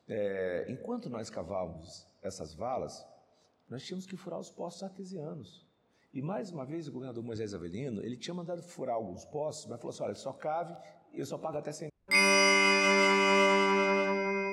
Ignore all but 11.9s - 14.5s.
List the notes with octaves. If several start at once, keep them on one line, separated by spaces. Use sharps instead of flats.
G3 D4 C7 C#7 D#7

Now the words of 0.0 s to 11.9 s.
é, enquanto nós cavávamos essas valas, nós tínhamos que furar os poços artesianos. E mais uma vez o governador Moisés Avelino, ele tinha mandado furar alguns poços, mas falou assim, olha, só cave, eu só pago até 100